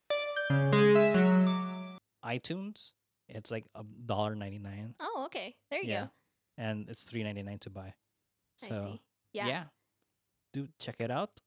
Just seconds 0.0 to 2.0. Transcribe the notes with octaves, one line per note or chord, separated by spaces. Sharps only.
D5
G6
C#3
G#3
E5
F#3
D6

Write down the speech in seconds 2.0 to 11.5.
iTunes. It's like a dollar ninety nine. Oh, okay. There you Yeah, go. and it's three ninety nine to buy. So I see. Yeah. yeah, do check it out.